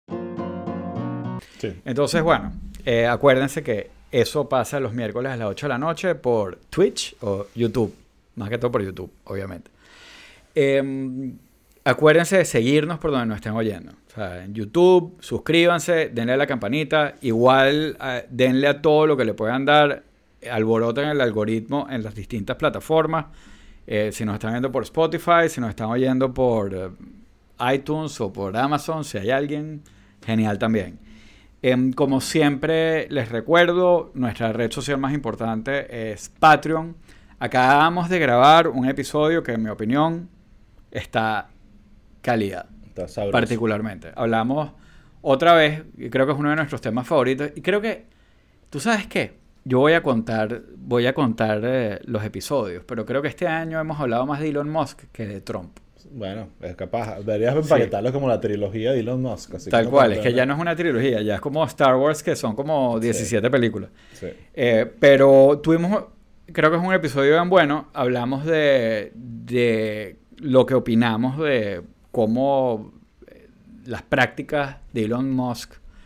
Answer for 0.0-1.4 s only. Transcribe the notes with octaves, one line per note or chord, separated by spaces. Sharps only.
F#2 F3 A#3 F4
F#2 F3 A#3 F4
F#2 F3 A#3 F4
B2 F#3 A#3 D4
B2 F#3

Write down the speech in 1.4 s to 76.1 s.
Sí. Entonces, bueno, eh, acuérdense que eso pasa los miércoles a las 8 de la noche por Twitch o YouTube. Más que todo por YouTube, obviamente. Em, acuérdense de seguirnos por donde nos estén oyendo. O sea, en YouTube, suscríbanse, denle a la campanita. Igual, eh, denle a todo lo que le puedan dar. Alboroten el algoritmo en las distintas plataformas. Eh, si nos están viendo por Spotify, si nos están oyendo por eh, iTunes o por Amazon, si hay alguien, genial también. Em, como siempre, les recuerdo, nuestra red social más importante es Patreon. Acabamos de grabar un episodio que, en mi opinión, está calidad, particularmente. Hablamos otra vez, y creo que es uno de nuestros temas favoritos, y creo que, ¿tú sabes qué? Yo voy a contar, voy a contar eh, los episodios, pero creo que este año hemos hablado más de Elon Musk que de Trump. Bueno, es capaz. Deberías empaquetarlo como la trilogía de Elon Musk. así Tal no cual, es que ya no es una trilogía, ya es como Star Wars, que son como 17 películas. Sí. Eh, pero tuvimos, creo que es un episodio bien bueno. Hablamos de, de lo que opinamos de cómo eh, las prácticas de Elon Musk